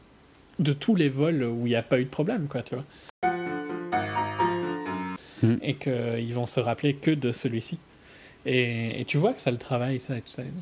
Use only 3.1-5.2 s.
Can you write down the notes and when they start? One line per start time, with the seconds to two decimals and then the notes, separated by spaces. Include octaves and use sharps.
3.23 F3 F#5
3.46 D3
3.69 F3
3.92 G#1 F#5
4.15 G#1 A#5
4.39 F3 A#5
4.62 D3
4.86 F#2